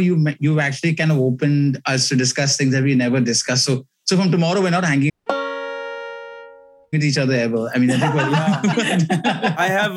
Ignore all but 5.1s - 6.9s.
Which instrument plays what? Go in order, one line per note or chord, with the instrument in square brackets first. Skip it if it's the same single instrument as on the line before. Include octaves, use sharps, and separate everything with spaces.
[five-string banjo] C#4 [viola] A#4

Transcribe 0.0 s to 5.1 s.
you you've actually kind of opened us to discuss things that we never discussed. So so from tomorrow, we're not hanging